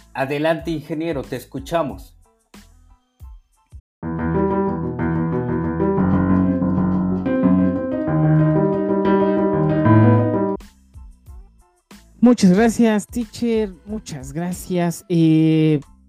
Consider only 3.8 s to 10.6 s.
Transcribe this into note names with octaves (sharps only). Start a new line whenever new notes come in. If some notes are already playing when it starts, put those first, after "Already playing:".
E2
E2
G3
G3
E2
B2
E2
E2
B2
E2
E2
G3
F#1
F#1
F#2
C4
F#1
F#1
F#1
F#3
C4
F#2
C4
C4
D#4
D#2
D#3
D#4
G3
D#4
G3
G3
D#4
G3
D#2
D#4
A2
B3
D#4
G3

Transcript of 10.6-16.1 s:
Muchas gracias, teacher. Muchas gracias. Eh,